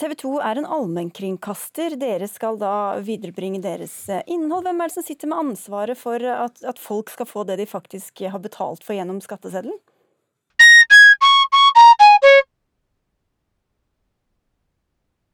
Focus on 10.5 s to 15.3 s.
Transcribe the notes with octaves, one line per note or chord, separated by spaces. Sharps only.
A#6
G#6
C#6
C#6
A#5
G#5
C#5